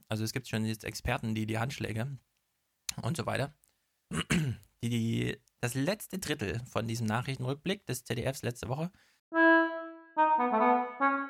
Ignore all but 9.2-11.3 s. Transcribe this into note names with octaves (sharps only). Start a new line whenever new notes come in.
E4
D#4
B3
A3
B3
C#4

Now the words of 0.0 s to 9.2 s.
Also es gibt schon jetzt Experten, die die Handschläge und so weiter. Die, die, das letzte Drittel von diesem Nachrichtenrückblick des ZDFs letzte Woche